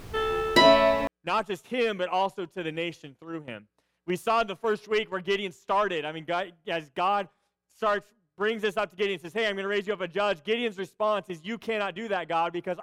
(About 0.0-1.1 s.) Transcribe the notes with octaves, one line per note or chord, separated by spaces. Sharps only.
A4
A3 C#4 E5 B5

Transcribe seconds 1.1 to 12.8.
not just him, but also to the nation through him. We saw in the first week where Gideon started. I mean, God, as God starts, brings this up to Gideon and says, Hey, I'm going to raise you up a judge. Gideon's response is, You cannot do that, God, because